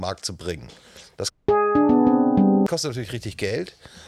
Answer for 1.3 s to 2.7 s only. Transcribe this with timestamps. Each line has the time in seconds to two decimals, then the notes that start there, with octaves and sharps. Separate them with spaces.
1.48 G#4
1.75 D4
1.89 B3
2.07 C4
2.37 G3